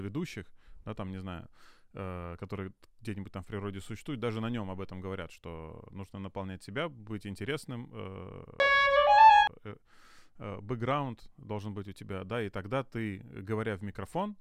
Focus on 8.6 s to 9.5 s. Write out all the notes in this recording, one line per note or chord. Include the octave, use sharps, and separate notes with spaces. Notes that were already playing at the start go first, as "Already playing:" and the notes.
Already playing: C#5
C#5
D5
G#5
A5
G#5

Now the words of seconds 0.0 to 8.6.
ведущих, да, там, не знаю, э, который где-нибудь там в природе существует, даже на нем об этом говорят, что нужно наполнять себя, быть интересным, э,